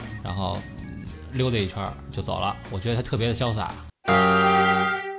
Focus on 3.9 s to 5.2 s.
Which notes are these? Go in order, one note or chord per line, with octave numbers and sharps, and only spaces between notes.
F#2 G4 F5 D#6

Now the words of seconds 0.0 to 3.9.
然后溜达一圈就走了。我觉得他特别的潇洒，